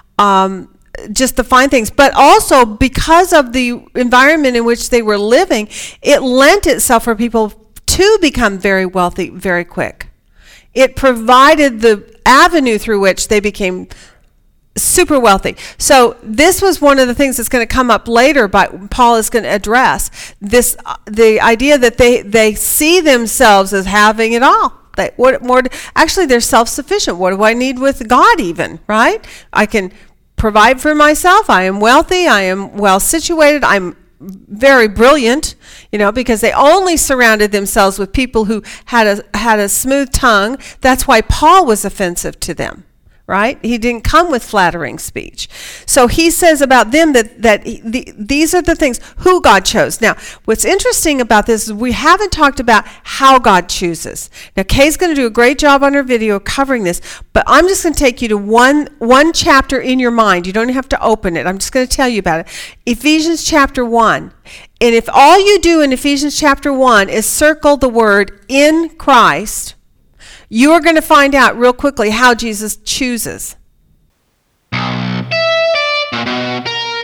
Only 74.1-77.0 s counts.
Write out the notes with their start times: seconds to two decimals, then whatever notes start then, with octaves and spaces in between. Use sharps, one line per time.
74.73 B1
75.32 E5
75.75 D5
76.13 A#2
76.26 B2
76.66 A#4